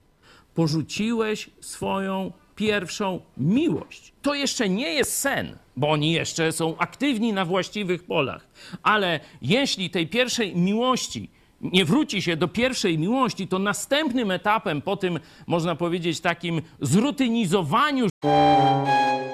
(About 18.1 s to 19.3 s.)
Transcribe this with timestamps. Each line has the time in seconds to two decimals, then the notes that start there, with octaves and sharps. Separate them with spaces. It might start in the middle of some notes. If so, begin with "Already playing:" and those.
18.24 D3 G5
18.55 C#3
18.87 C3 G#5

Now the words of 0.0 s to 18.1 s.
Porzuciłeś swoją pierwszą miłość. To jeszcze nie jest sen, bo oni jeszcze są aktywni na właściwych polach. Ale jeśli tej pierwszej miłości nie wróci się do pierwszej miłości, to następnym etapem po tym, można powiedzieć, takim zrutynizowaniu